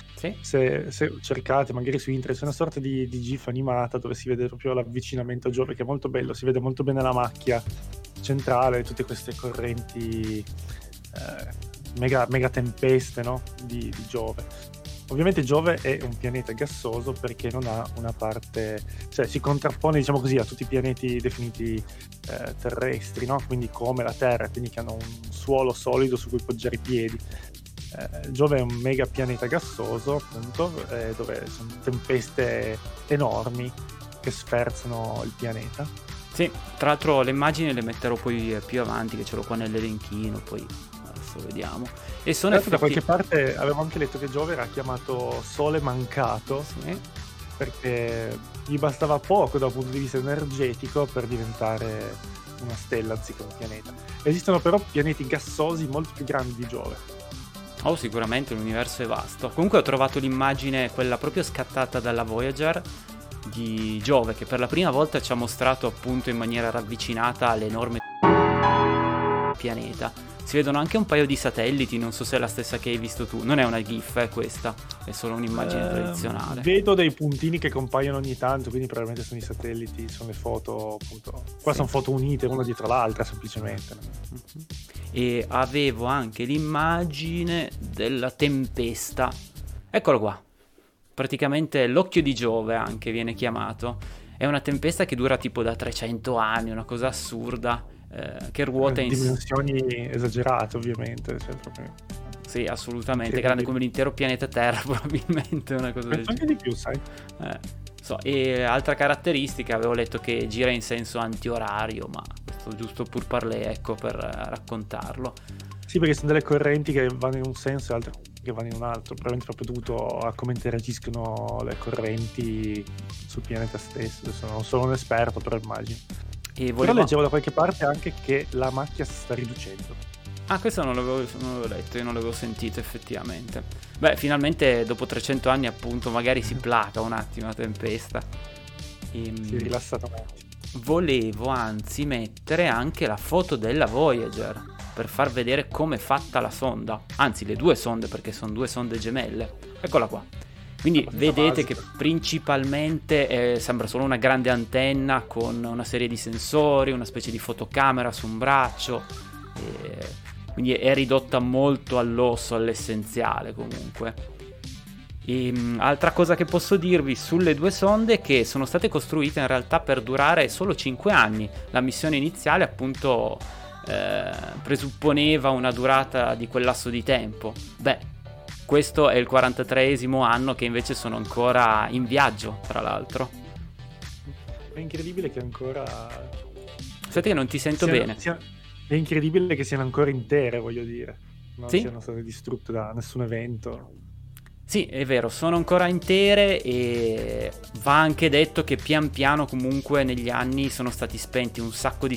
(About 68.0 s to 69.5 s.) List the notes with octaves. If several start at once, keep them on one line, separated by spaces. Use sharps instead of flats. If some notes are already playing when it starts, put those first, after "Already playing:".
Already playing: G#5
F#1 E2 B2 G#3 A#5 C#6
G#5 B5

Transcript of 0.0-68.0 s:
Sì. Se, se, cercate magari su internet c'è una sorta di, di, GIF animata dove si vede proprio l'avvicinamento a Giove che è molto bello, si vede molto bene la macchia centrale, tutte queste correnti eh, mega, mega, tempeste no? di, di Giove. Ovviamente Giove è un pianeta gassoso perché non ha una parte, cioè si contrappone diciamo così a tutti i pianeti definiti eh, terrestri, no? quindi come la Terra, quindi che hanno un suolo solido su cui poggiare i piedi. Eh, Giove è un mega pianeta gassoso, appunto, eh, dove sono tempeste enormi che sferzano il pianeta. Sì, tra l'altro le immagini le metterò poi più avanti, che ce l'ho qua nell'elenchino, poi adesso vediamo. E sono effetti... Da qualche parte avevo anche letto che Giove era chiamato Sole mancato, sì. perché gli bastava poco dal punto di vista energetico per diventare una stella anziché un pianeta. Esistono però pianeti gassosi molto più grandi di Giove. Oh, sicuramente l'universo è vasto. Comunque ho trovato l'immagine, quella proprio scattata dalla Voyager, di Giove, che per la prima volta ci ha mostrato appunto in maniera ravvicinata l'enorme